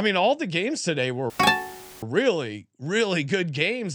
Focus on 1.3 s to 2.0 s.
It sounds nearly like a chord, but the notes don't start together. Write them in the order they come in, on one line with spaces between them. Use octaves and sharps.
F#4 G#5 A5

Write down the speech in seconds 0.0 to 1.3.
mean, all the games today were